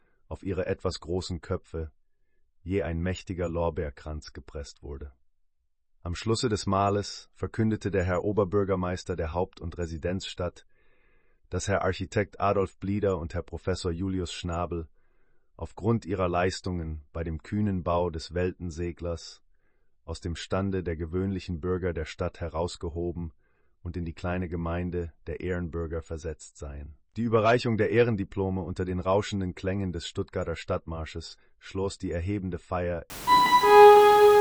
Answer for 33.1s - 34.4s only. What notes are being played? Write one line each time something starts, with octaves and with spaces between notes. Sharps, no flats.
B5
G#4
G#4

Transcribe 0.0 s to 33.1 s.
auf ihre etwas großen Köpfe je ein mächtiger Lorbeerkranz gepresst wurde. Am Schlusse des Mahles verkündete der Herr Oberbürgermeister der Haupt- und Residenzstadt, dass Herr Architekt Adolf Blieder und Herr Professor Julius Schnabel aufgrund ihrer Leistungen bei dem kühnen Bau des Weltenseglers aus dem Stande der gewöhnlichen Bürger der Stadt herausgehoben und in die kleine Gemeinde der Ehrenbürger versetzt seien. Die Überreichung der Ehrendiplome unter den rauschenden Klängen des Stuttgarter Stadtmarsches schloss die erhebende Feier